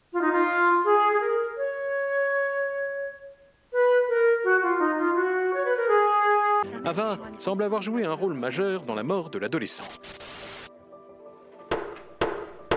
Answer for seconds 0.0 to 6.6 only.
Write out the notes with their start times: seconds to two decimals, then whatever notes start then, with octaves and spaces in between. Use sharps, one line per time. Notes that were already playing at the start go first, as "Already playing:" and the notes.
0.13 F4
0.21 D#4
0.32 F4
0.85 G#4
1.13 G#4
1.21 A#4
1.57 C#5
3.73 B4
4.09 A#4
4.44 F#4
4.63 F4
4.79 D#4
4.98 F4
5.16 F#4
5.54 C#5
5.65 B4
5.77 A#4
5.88 G#4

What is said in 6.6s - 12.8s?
Ava semble avoir joué un rôle majeur dans la mort de l'adolescent.